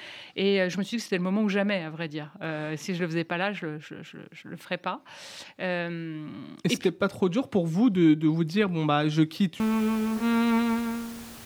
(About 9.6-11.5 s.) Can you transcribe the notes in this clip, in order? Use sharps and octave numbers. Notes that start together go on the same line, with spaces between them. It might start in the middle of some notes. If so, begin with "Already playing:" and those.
Already playing: A3
A#3